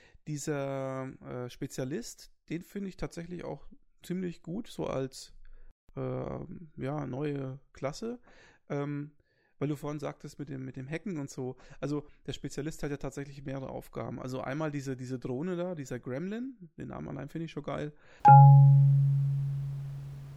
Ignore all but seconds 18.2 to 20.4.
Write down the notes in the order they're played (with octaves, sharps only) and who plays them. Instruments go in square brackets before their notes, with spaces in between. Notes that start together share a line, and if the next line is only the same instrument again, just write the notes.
[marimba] C#3 G#5